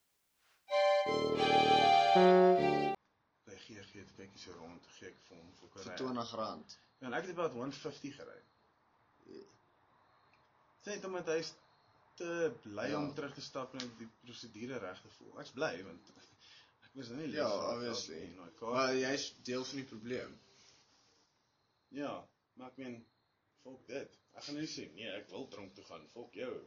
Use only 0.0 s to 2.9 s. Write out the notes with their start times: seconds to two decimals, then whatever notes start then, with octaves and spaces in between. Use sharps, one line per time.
0.71 D5 G5 C6
1.07 D#1 A4 C6
1.35 G#4 D5 G5
1.81 F5
2.15 F#3
2.58 D2 G4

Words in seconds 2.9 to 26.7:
Hy gee gee dit kykie so rond, gee ek vir hom vir Vir ry. R20. Ja, en ek het about 150 gery. Ja. Sê net omdat hy's te bly Ja. om terug te stap en die prosedure reg te voel. Ek's bly want ek was nou nie Ja, lief vir daai obviously. nou. Maar jy's deel van die probleem. Ja, maar ek meen volk dit. Ek gaan nie sê nee, ek wil tronk toe gaan. Volk jou.